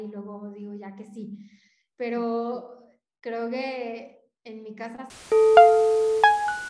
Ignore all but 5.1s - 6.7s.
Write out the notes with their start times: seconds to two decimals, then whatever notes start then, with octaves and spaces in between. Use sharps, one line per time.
5.32 A4
5.57 F5
6.24 G#5
6.48 F#6